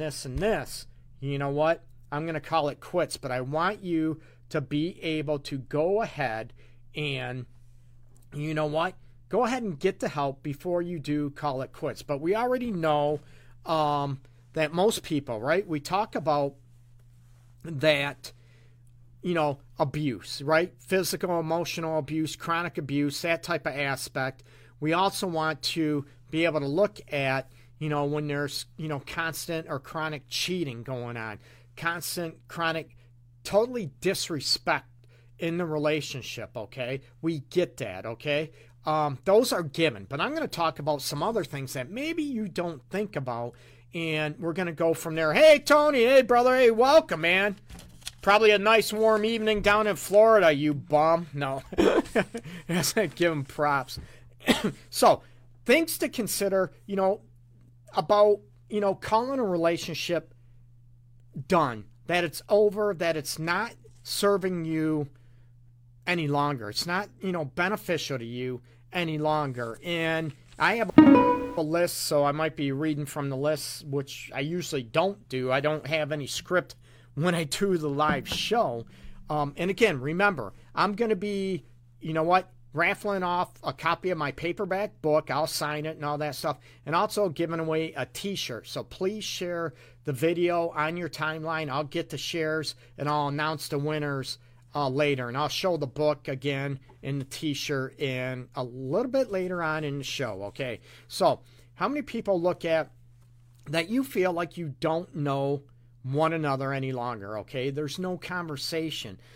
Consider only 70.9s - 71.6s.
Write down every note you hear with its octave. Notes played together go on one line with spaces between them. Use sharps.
D#4
C#4
B4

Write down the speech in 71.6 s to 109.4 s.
a list, so I might be reading from the list, which I usually don't do. I don't have any script when I do the live show. Um, and again, remember, I'm going to be, you know what, raffling off a copy of my paperback book. I'll sign it and all that stuff. And also giving away a t shirt. So please share the video on your timeline. I'll get the shares and I'll announce the winners uh, later. And I'll show the book again in the t shirt and a little bit later on in the show. Okay. So, how many people look at that you feel like you don't know one another any longer, okay? There's no conversation.